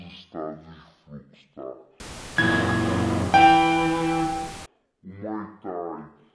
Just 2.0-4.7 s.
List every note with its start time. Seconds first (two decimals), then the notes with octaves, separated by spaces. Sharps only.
2.38 F#2 A#2 E3 G#6
3.34 E3 G5